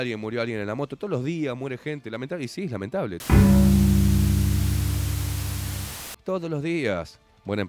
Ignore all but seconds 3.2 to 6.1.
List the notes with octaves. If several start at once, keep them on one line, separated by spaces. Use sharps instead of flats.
C#2 G2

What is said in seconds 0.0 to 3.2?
alguien, murió alguien en la moto, todos los días muere gente, lamentable, y sí, es lamentable,